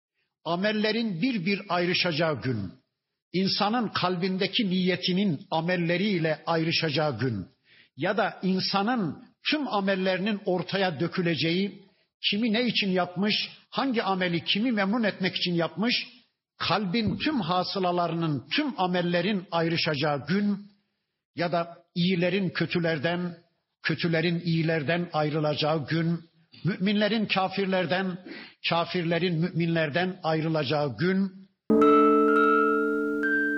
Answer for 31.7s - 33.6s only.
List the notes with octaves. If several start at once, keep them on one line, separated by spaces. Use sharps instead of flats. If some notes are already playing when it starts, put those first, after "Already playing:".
Already playing: A3 D4 A4
E6
F6
E6
F6
G6